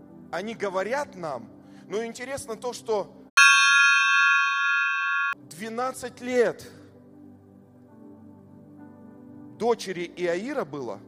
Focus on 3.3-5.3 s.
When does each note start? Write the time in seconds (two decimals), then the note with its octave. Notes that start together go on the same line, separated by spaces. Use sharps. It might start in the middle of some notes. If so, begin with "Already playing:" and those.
3.37 C#6 F6 G6 G#6 D#7 E7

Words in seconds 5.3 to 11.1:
12 лет дочери Иаира было,